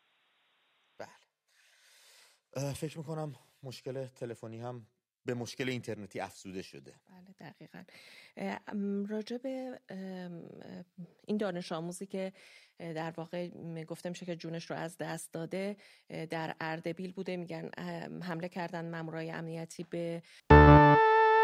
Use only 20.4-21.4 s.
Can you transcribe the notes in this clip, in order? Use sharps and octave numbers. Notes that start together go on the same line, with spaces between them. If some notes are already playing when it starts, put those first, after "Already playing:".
D2 A4
D3